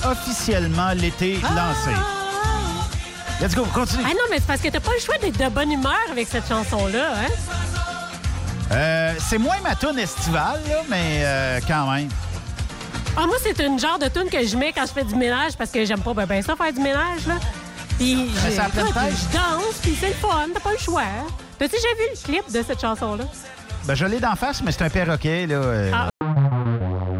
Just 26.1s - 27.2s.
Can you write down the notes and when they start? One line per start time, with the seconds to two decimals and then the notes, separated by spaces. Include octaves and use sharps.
26.21 D#3
26.36 C#3
26.51 B2
26.65 A#2
26.80 F#2